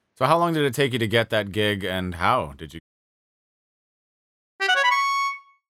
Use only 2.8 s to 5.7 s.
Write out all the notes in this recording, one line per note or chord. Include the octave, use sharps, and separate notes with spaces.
G4
F#5
C#5
B5
C#6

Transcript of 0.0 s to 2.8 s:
So how long did it take you to get that gig, and how did you